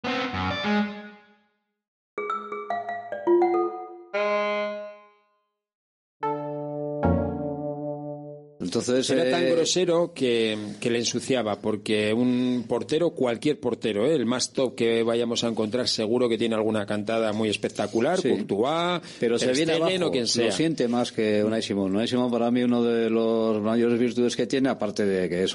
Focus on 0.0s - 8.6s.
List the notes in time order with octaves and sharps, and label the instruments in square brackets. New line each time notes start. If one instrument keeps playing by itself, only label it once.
[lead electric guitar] B3 C4
F#2
D5
G#3
[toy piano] G#4
E6
G#4
F5
F5
D5
F4
F#5
A4
[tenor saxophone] G#3
[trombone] D3 [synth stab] A4
[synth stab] F2 A#3 C#4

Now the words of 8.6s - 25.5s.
Entonces, Era tan eh, grosero que, que le ensuciaba, porque un portero, cualquier portero, ¿eh? el más top que vayamos a encontrar, seguro que tiene alguna cantada muy espectacular, Sí. Courtois, pero se viene abajo, o quien sea. lo siente más que Unai Simón. Unai Simón para mí uno de los mayores virtudes que tiene, aparte de que es